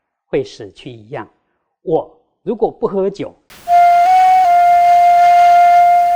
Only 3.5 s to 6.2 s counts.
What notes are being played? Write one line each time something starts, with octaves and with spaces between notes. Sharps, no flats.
F5
F#5
F5